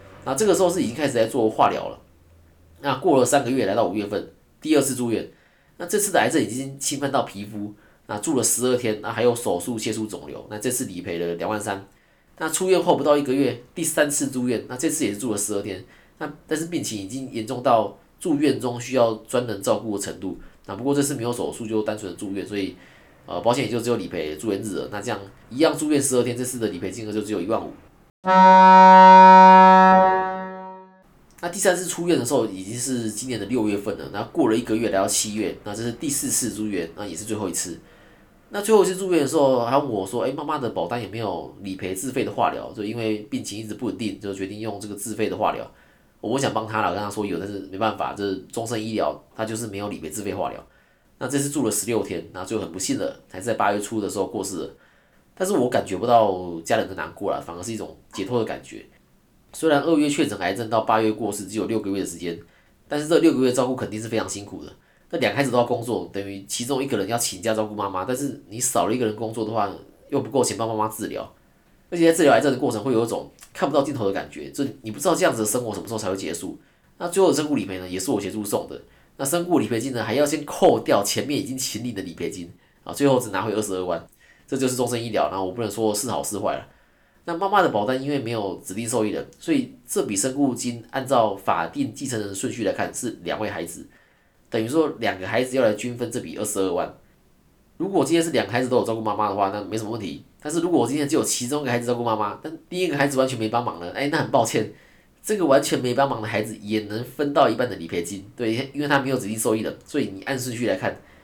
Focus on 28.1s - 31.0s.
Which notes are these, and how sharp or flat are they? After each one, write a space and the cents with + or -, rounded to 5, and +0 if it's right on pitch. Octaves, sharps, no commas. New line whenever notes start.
F#3 +25